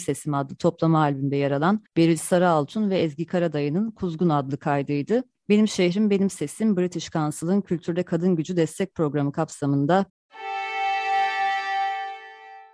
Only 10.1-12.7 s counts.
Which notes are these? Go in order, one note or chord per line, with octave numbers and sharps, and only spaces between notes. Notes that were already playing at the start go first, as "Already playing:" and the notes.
G4 A4 G5